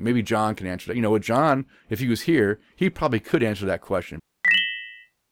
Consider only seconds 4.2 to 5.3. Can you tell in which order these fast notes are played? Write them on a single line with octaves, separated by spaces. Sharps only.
B6 A#6 E7 F#7 G7